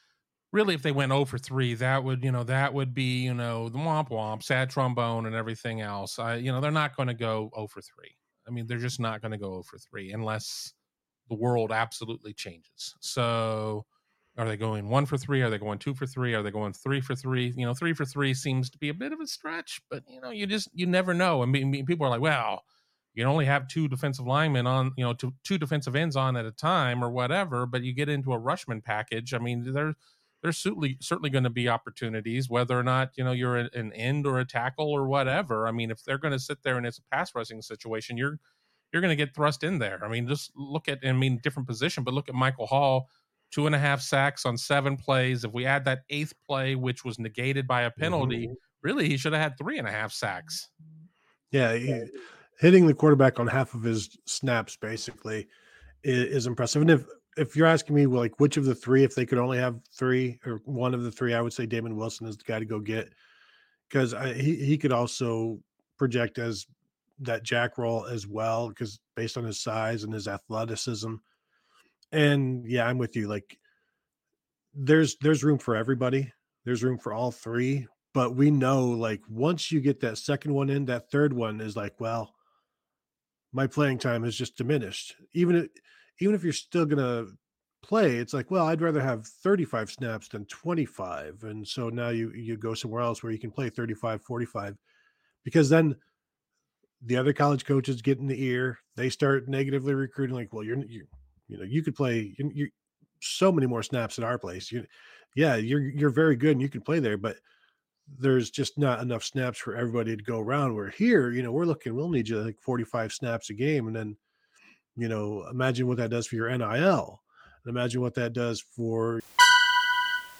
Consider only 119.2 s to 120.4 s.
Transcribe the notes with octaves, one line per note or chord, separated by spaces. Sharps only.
B5 F#6 G6